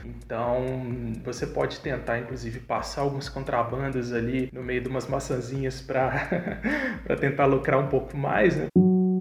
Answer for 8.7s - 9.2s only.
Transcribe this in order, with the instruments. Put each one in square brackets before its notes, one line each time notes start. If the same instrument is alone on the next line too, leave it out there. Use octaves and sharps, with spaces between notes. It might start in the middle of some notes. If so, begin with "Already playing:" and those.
[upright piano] F#3